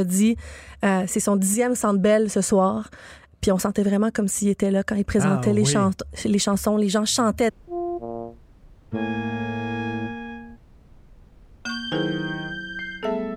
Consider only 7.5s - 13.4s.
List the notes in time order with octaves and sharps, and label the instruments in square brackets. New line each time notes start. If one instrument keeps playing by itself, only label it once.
[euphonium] F4
A#2
[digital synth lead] A2 [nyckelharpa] A#3 G#5
[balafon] A#3 C#6 [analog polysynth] G6
[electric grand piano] D#3 [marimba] F#3 E4 C5 [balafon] G#4 B4 G#5
[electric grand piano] C7
[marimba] G3 A3 B3 [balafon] G#4 A5 [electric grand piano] A4 E5